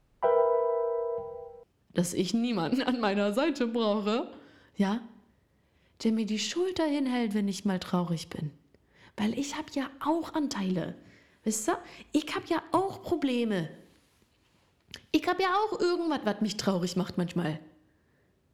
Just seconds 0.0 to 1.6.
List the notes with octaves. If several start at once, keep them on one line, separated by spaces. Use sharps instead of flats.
A#4 B4 E5 G5 B5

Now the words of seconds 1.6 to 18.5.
dass ich niemanden an meiner Seite brauche, ja, der mir die Schulter hinhält, wenn ich mal traurig bin. Weil ich habe ja auch Anteile. Wisst ihr? Ich habe ja auch Probleme. Ich habe ja auch irgendwas, was mich traurig macht manchmal.